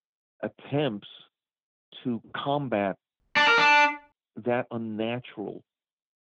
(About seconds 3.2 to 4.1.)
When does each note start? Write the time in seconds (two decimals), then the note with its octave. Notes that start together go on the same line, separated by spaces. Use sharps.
3.37 D4
3.47 A#4
3.58 D4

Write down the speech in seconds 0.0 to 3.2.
attempts to combat